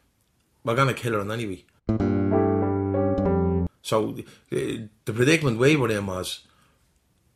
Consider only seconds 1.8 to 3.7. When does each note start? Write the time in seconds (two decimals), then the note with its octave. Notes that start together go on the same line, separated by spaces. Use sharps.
1.89 A2
2.00 G2 A#2
2.31 A3 E4 G4
2.62 G3
2.94 C#4 G4
3.18 G2
3.25 F2 G3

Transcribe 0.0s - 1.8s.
We're going to kill her in any way.